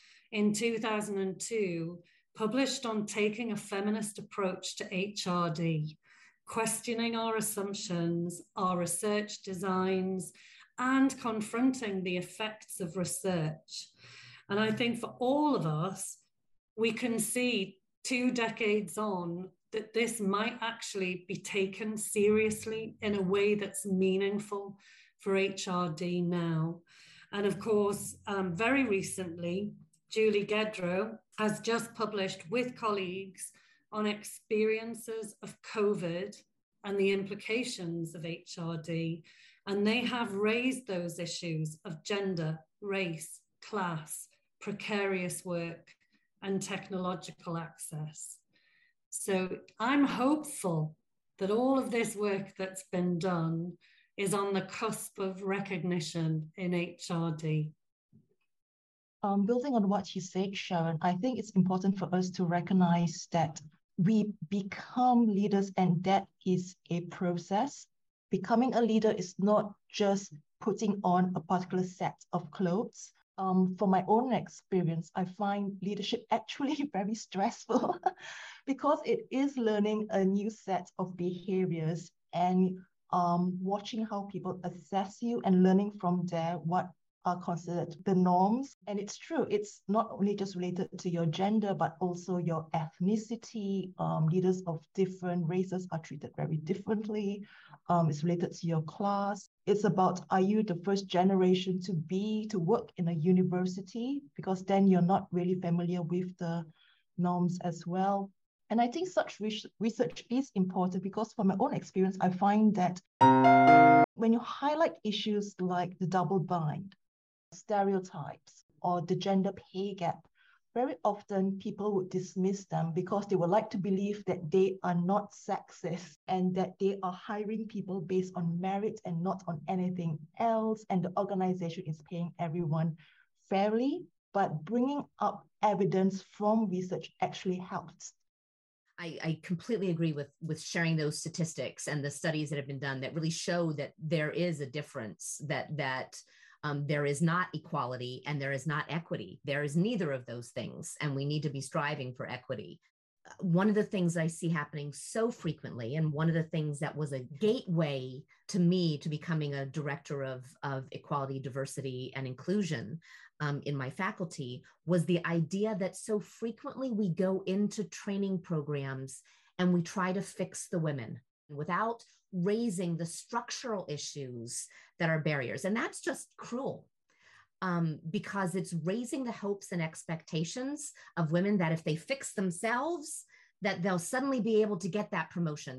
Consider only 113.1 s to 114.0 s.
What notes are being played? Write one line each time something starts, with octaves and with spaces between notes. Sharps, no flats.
C3 A#5
F5
D#3 F5